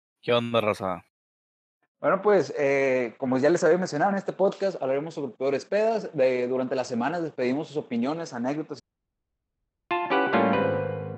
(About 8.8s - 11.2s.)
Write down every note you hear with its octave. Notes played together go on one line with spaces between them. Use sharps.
F4 A5
C#4 E4 G4 B4 F#5
A2 G3 A3 A#3 C#4 F4
G#1 C4 B4